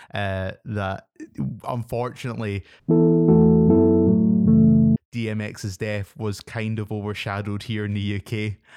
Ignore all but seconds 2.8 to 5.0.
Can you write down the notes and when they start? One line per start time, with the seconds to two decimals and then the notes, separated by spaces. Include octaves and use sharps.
2.89 E3 B3 E4 A4
3.28 E2 E3 A3 F#4 A4
3.67 F#2 F#3 B3 E4 A4
4.06 A2 F#3 A3
4.45 F#2 C#3 E3 A3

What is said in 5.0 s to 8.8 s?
DMX's death was kind of overshadowed here in the UK